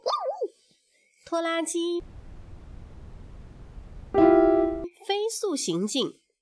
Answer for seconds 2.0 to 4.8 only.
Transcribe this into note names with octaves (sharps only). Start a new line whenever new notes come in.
E4 F4 G4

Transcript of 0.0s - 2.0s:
拖拉机